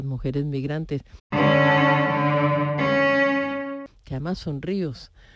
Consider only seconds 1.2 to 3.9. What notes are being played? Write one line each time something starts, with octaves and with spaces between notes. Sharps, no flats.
D3 C#4
D3
C#4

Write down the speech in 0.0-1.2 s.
mujeres migrantes,